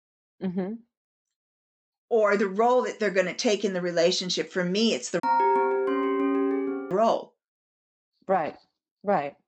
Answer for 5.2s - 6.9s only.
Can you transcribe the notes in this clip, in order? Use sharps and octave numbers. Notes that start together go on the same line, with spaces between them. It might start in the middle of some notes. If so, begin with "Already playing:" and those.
C4 A#5
G4
C4
G4
C#4 C6
G4
C#4
G4
G#4
C4